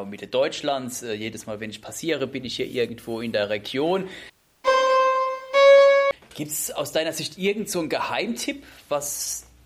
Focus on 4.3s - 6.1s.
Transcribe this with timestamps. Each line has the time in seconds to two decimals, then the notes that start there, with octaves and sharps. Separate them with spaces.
4.65 C5
5.54 C#5